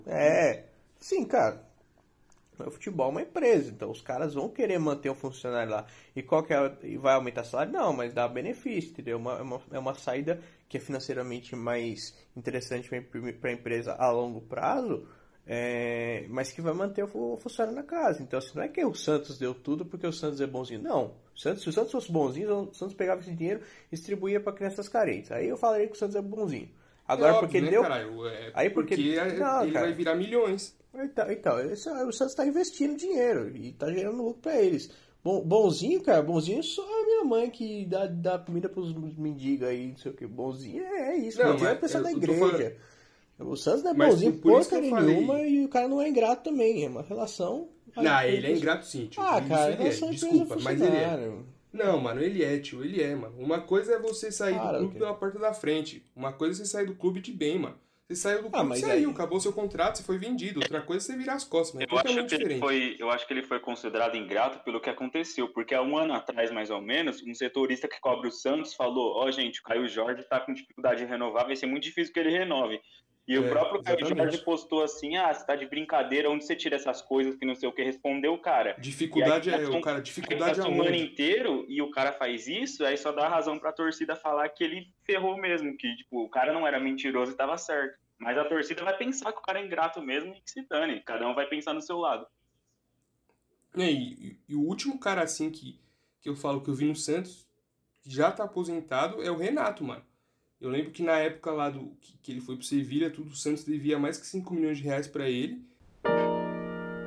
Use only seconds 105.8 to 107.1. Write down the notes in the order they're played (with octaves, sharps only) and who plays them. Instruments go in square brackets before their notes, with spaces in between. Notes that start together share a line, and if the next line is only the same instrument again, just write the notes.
[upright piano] F3 A#3 D#4 G#4 [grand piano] A#4 D5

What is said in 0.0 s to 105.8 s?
é, sim, cara. O futebol é uma empresa, então os caras vão querer manter o funcionário lá. E qual que é, e vai aumentar salário? Não, mas dá benefício, entendeu? É uma, é uma, é uma saída que é financeiramente mais interessante para a empresa a longo prazo, é, mas que vai manter o fu- o funcionário na casa. Então, assim, não é que o Santos deu tudo porque o Santos é bonzinho. Não. O Santos, se o Santos fosse bonzinho, o Santos pegava esse dinheiro e distribuía para crianças carentes. Aí eu falaria que o Santos é bonzinho. Agora, É óbvio, porque ele né, deu. caralho? É Aí porque- porque Não, ele vai virar milhões. Então, então esse- o Santos está investindo dinheiro e está gerando lucro para eles. Bom, bonzinho, cara, bonzinho é só a minha mãe que dá, dá comida pros mendigos aí, não sei o que. Bonzinho é, é isso, Não, bonzinho é a pessoa da igreja. O Santos não é Mas bonzinho por que porca falei. nenhuma e o cara não é ingrato também. É uma relação. Não, ele é ingrato sim, tio. Ah, Isso cara, ele é. relação Desculpa, mas ele é. Não, mano, ele é, tio, ele é, mano. Uma coisa é você sair Cara, do clube pela porta da frente. Uma coisa é você sair do clube de bem, mano. Você saiu do Ah, clube, mas saiu, aí- acabou seu contrato, você foi vendido. Outra coisa é você virar as costas, mas é Eu acho, totalmente que ele diferente. foi, eu acho que ele foi considerado ingrato pelo que aconteceu, porque há um ano atrás, mais ou menos, um setorista que cobre o Santos falou: Ó, gente, o Caio Jorge tá com dificuldade de renovar, vai ser muito difícil que ele renove. E É, o próprio Caio exatamente. Jorge postou assim: ah, você tá de brincadeira, onde você tira essas coisas que não sei o que respondeu o cara. Dificuldade aí, é, o cara, dificuldade passa um ano inteiro e o cara faz isso, aí só dá razão pra torcida falar que ele ferrou mesmo, que tipo, o cara não era mentiroso e tava certo. Mas a torcida vai pensar que o cara é ingrato mesmo e que se dane. Cada um vai pensar no seu lado. É, E, e- e o último cara assim que, que eu falo que eu vi no Santos, já tá aposentado, é o Renato, mano. Eu lembro que na época lá do que, que ele foi pro Sevilha, tudo o Santos devia mais que 5 milhões de reais pra ele,